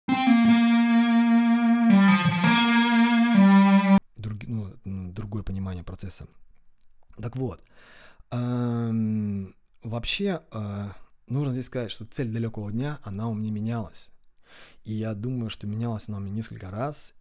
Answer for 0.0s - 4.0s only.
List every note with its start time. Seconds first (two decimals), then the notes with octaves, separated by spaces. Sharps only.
0.09 C4
0.27 A#3
0.45 A#3
1.90 G3
2.08 F3
2.25 F3
2.44 A#3
3.34 G3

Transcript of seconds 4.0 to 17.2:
друг, ну, другое понимание процесса. Так вот, эм, вообще э, нужно здесь сказать, что цель далекого дня, она у меня менялась. И я думаю, что менялась она у меня несколько раз.